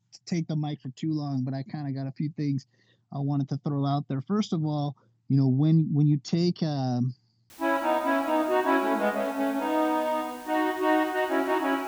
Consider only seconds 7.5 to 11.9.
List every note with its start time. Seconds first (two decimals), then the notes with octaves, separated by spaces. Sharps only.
7.61 C#4 E4
7.82 B3 D#4
8.04 C#4 E4
8.26 B3 D#4
8.48 D#4 F#4
8.65 C#4 E4
8.82 A3 C#4
8.97 G#3 B3
9.14 A3 C#4
9.36 A3 C#4
9.54 C#4
9.59 B3 D#4
10.46 D#4 F#4
10.80 D#4 F#4
11.13 D#4 F#4
11.29 C#4 E4
11.46 D#4 F#4
11.62 C#4 E4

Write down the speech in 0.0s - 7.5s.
take the mic for too long, but I kind of got a few things I wanted to throw out there. First of all, you know, when when you take um,